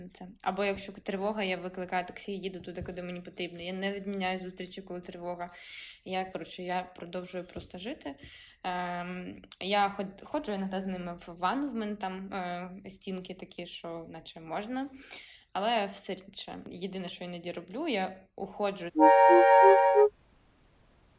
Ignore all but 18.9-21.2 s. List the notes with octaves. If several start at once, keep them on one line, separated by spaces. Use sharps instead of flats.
D#4 A#4 C#5 G5 A#5
F4
G4
G#4